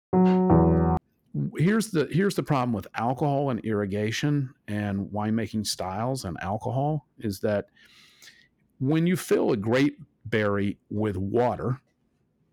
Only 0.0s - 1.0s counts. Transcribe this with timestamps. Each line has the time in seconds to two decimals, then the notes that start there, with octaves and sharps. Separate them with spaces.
0.13 F#3
0.50 E2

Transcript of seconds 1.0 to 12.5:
here's the here's the problem with alcohol and irrigation and winemaking styles and alcohol is that when you fill a grape berry with water,